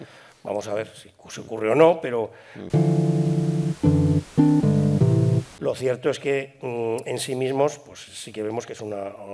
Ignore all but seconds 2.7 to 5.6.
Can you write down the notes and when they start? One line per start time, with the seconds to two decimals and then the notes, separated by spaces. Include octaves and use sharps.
2.73 D3 E3 F3
3.83 F#2 D3 E3 D4
4.37 D#3 C4 D4
4.63 G2 D3 G#3
5.00 A2 C3 E3